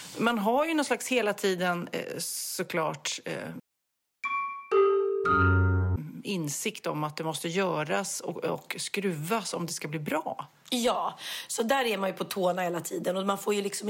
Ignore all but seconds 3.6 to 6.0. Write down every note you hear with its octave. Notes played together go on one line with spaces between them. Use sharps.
C#6 D7
G4 A4 D#6
F#2 D#6 F6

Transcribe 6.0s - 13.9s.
insikt om att det måste göras och, och skruvas om det ska bli bra. Ja, så där är man ju på tårna hela tiden och man får ju liksom